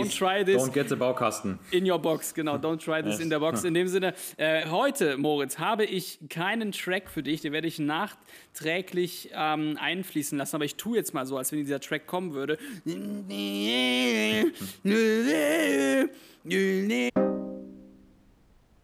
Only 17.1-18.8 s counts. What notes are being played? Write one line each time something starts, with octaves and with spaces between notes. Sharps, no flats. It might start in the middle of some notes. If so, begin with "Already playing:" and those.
G3 C4 D#4 D#5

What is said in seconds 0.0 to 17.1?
don't try this Don't get the Baukasten. in your box. Genau, don't try this in der Box. In dem Sinne, äh, heute, Moritz, habe ich keinen Track für dich. Den werde ich nachträglich ähm, einfließen lassen. Aber ich tue jetzt mal so, als wenn dieser Track kommen würde.